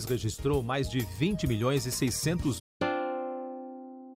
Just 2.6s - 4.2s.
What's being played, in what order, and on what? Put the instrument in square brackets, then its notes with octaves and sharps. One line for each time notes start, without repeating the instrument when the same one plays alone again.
[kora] C4 D4 F4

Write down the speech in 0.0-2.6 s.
registrou mais de 20 milhões e 600